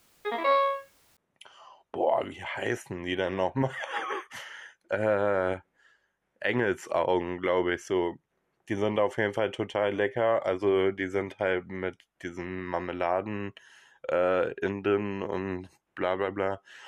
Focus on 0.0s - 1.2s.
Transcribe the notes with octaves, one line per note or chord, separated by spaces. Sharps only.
G#4
A#3
E4
C#5